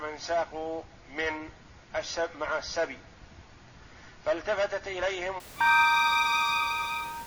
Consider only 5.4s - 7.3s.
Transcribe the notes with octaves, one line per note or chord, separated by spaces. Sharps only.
A#5 D6 D#6 G6